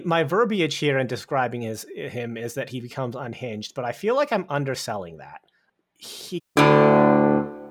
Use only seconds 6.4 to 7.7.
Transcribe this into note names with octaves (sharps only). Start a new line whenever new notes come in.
D2 A2 D3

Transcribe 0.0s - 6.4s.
my verbiage here in describing his him is that he becomes unhinged, but I feel like I'm underselling that. He